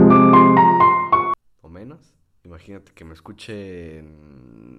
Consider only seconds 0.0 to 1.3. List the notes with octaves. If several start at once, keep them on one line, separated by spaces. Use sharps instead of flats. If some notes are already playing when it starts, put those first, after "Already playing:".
Already playing: C3 F3 G#3
D6
C6
A#5
C6
C#6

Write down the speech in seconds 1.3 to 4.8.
o menos. Imagínate que me escuchen